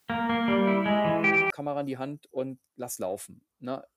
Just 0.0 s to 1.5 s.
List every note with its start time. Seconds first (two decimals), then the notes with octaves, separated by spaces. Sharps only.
0.10 A#3
0.29 A#3
0.48 G3
0.67 E4
0.86 G#3
1.05 E3
1.24 G4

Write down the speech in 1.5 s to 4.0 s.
Kamera in die Hand und lass laufen“, ne?